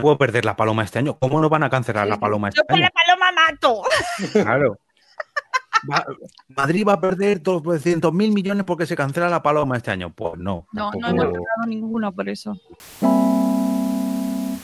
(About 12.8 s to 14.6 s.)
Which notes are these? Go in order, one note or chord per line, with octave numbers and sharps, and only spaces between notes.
G3 A#3 C4 E5 G#5 B5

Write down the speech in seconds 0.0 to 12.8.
puedo perder la paloma este año. ¿Cómo no van a cancelar la paloma este Yo año? la paloma mato. Claro. Va- Madrid va a perder 200 mil millones porque se cancela la paloma este año. Pues no. No, no hemos ganado ninguno por eso.